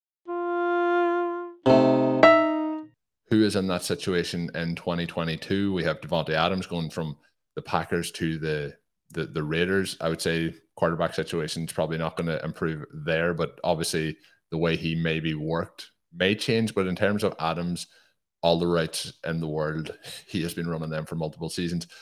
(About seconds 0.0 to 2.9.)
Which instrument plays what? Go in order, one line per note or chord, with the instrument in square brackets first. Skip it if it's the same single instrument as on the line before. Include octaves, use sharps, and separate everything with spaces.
[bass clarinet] F4
[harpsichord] C3 A3 [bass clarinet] D#4
[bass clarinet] D#4 [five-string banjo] E5 [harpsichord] A#5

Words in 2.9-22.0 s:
who is in that situation in 2022. We have Davante Adams going from the Packers to the the, the Raiders. I would say quarterback situation is probably not going to improve there, but obviously the way he maybe worked may change. But in terms of Adams, all the rights in the world, he has been running them for multiple seasons.